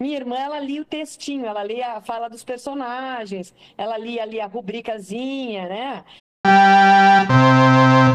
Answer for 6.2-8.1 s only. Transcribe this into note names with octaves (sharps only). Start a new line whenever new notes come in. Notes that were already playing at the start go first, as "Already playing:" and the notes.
G3
C3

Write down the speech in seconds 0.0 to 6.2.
Minha irmã, ela lia o textinho, ela lia a fala dos personagens, ela lia ali a rubricazinha, né?